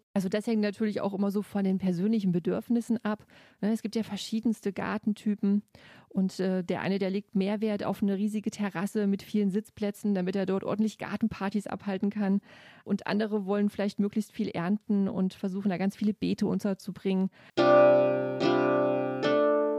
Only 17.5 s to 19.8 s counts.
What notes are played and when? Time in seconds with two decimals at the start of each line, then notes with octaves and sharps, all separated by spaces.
17.57 C3 G3 D4 F4
18.40 C3 G3 D4 F4
19.23 A3 D4 A4